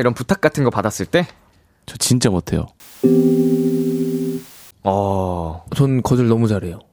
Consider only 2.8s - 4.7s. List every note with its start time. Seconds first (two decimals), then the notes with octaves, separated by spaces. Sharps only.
3.04 E3 B3 C4 G4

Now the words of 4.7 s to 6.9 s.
어. 전 거절 너무 잘해요.